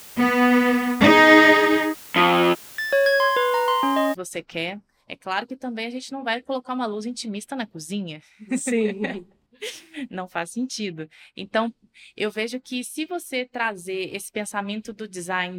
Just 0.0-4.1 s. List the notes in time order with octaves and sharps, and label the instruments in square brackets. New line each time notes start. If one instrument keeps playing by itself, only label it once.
[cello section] B3
D#4 G#4
[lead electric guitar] F2
[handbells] A6
C#5
G#6
C6
B4
A#5
C6
C#4
D#5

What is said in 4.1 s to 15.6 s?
você quer. É claro que também a gente não vai colocar uma luz intimista na cozinha. Sim. não faz sentido. Então, eu vejo que se você trazer esse pensamento do design